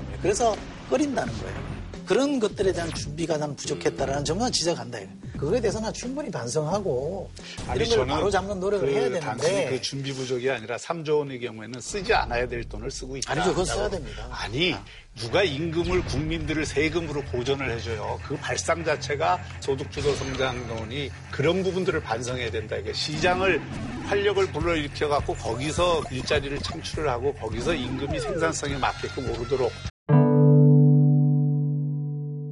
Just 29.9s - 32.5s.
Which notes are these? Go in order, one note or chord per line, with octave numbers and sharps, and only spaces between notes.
D3 B3